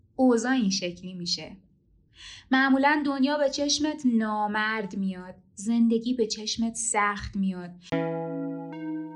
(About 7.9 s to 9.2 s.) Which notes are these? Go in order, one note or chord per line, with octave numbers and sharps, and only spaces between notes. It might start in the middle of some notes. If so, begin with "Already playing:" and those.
E3 C#4
D#4